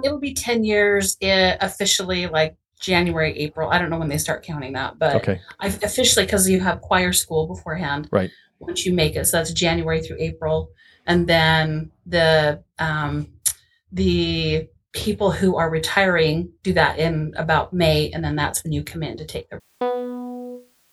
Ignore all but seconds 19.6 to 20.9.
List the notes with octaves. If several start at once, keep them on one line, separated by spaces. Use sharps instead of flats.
B3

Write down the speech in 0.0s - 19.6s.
it'll be 10 years uh, officially, like January, April. I don't know when they start counting that, but Okay, I officially because you have choir school beforehand. Right. Once you make it, so that's January through April, and then the um, the people who are retiring do that in about May, and then that's when you come in to take their